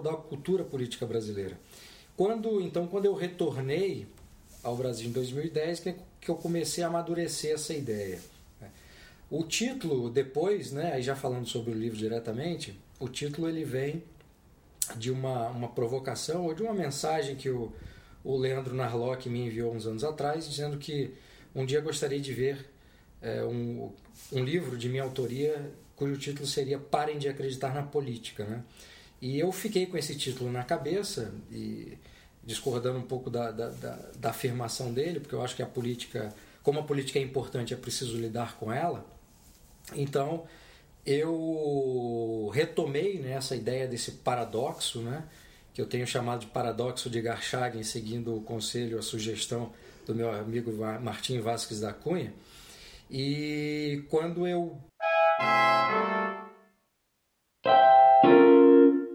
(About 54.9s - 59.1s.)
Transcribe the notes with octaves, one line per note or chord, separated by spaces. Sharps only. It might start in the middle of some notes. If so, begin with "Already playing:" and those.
E5 F#5 G#5
A2 C3 F#4 E5 G#5 C6
G3 A3 A#3 F#4 A4
C5 E5 G5
C#4 F4 A4 A#4